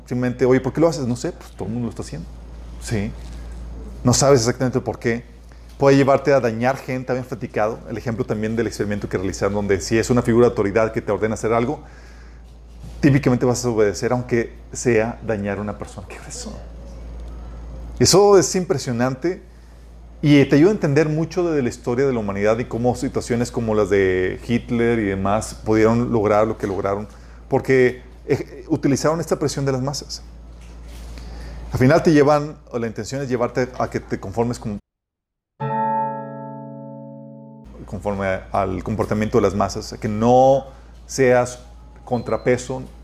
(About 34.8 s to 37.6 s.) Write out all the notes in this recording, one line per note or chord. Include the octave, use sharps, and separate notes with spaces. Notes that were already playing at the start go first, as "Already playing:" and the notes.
C#3 A3 G#5 A5 A#6 D#7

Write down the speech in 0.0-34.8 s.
Simplemente, oye, ¿por qué lo haces? No sé, pues todo el mundo lo está haciendo. Sí. No sabes exactamente por qué. Puede llevarte a dañar gente, habían platicado. El ejemplo también del experimento que realizaron, donde si es una figura de autoridad que te ordena hacer algo, típicamente vas a obedecer, aunque sea dañar a una persona. ¿Qué es eso? Eso es impresionante y te ayuda a entender mucho de la historia de la humanidad y cómo situaciones como las de Hitler y demás pudieron lograr lo que lograron, porque eh, utilizaron esta presión de las masas. Al final te llevan, o la intención es llevarte a que te conformes